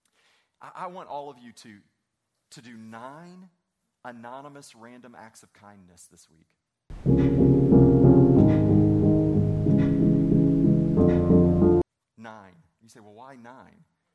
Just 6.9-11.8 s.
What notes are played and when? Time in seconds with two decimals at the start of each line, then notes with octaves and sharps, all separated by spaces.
7.06 C#2 C3 F3 A#3 C#4
7.38 C#2 C3 F3 A#3 C#4
7.71 C#2 C3 F3 A#3 C#4
8.03 C#2 C3 F3 A#3 C#4
8.36 G#2 D#3 G#3
8.69 G#2 D#3 G#3
9.01 G#2 D#3 G#3
9.34 G#2 D#3 G#3
9.66 C#3 E3 G#3
9.99 C#3 E3 G#3
10.31 C#3 E3 G#3
10.64 C#3 E3 G#3
10.97 F2 D3 F3
11.30 F2 D3 F3
11.61 D3 F3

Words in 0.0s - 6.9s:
I, I want all of you to, to do nine anonymous random acts of kindness this week.